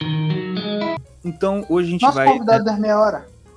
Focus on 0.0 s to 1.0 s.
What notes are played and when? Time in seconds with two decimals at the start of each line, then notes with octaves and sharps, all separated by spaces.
0.01 D#3
0.30 F#3
0.57 G#3
0.81 E4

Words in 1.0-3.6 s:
Então, hoje a gente Nosso vai. convidado das meia hora.